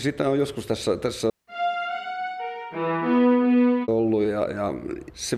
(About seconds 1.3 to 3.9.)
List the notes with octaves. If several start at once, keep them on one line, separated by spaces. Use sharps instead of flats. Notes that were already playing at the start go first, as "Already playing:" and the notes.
F5
F#5
A#4
E3
B3
B3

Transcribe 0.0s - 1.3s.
sitä on joskus tässä, tässä